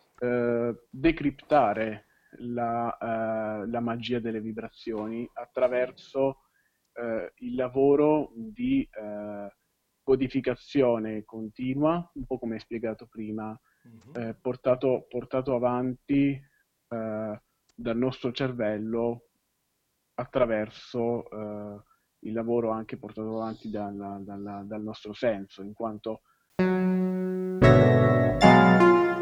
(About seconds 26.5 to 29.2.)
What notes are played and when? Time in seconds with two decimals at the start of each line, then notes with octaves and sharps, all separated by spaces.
26.59 F#3
27.61 G#1 B2 D3 C#5 E5 A#6
28.41 B2 F#3 G#3 F5 A6
28.80 F4